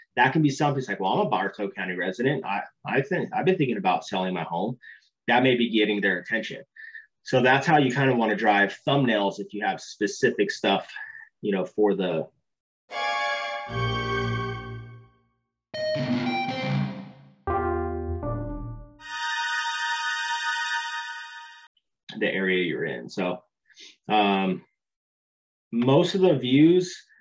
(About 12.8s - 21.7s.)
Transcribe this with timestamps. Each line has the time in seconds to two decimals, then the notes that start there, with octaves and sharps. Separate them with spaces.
12.92 D5 F5 G#5 C#6 D6 G#6
13.68 A#1 G4 C#6 G6
15.74 D#5
15.95 D3 B3
16.11 B3 F4
16.26 G5
16.49 C4 C5
16.63 C#3 G3
17.47 E2 F4 G4
18.23 D#1 D4
18.99 A#5 D#6 F#6 G6 A6 A#6